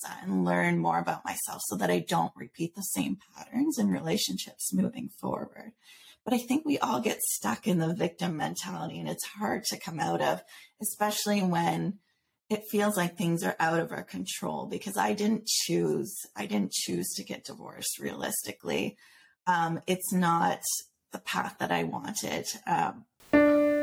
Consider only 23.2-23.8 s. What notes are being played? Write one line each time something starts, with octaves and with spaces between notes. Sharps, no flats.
D4